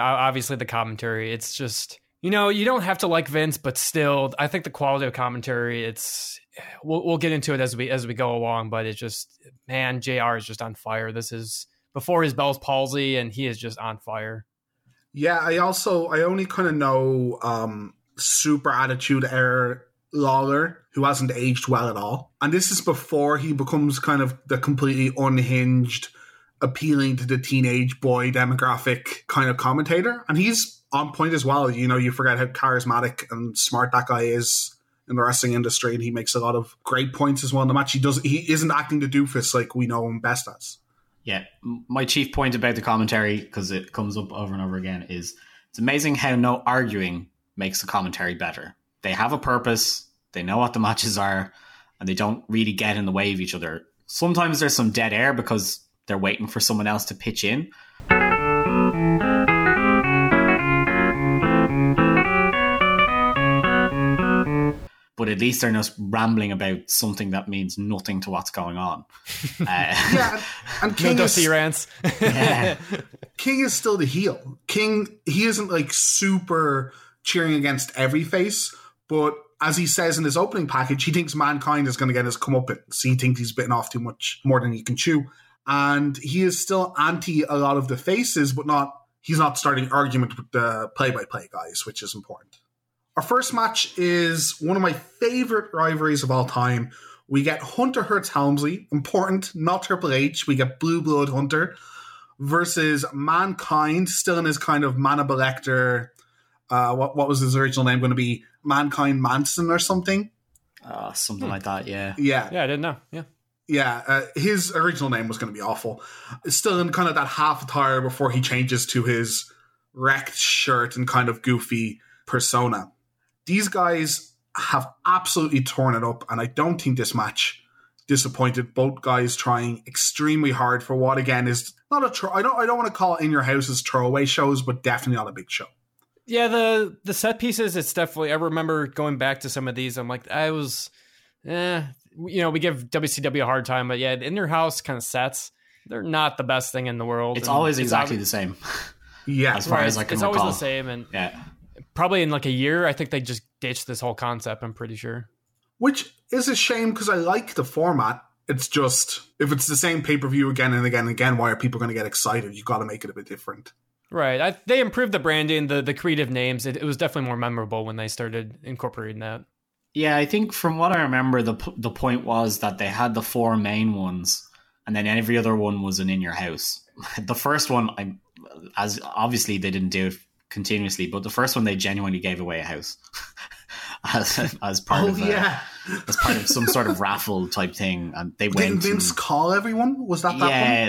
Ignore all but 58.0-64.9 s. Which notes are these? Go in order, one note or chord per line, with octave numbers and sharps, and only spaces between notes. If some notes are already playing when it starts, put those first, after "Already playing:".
F#3 B3 A4
G#4
A4
D3
F#3 B3
E3
G#3 C4
E3 G#4
F#4
G#3 C4 G4
C#3 F#4
F#3 A#3 C#4 E4
F#4
C#3 F4
F#3 A#3 C#4 F4
C#3
E3 A3 C4
C#3
E3 A3 C4
F#4
F#3 G4
B3 C#5
F#3 D5
D5
B3 D#5
C#3 C#5
F#3 B3 C#5
C#3
F#3 B3
D3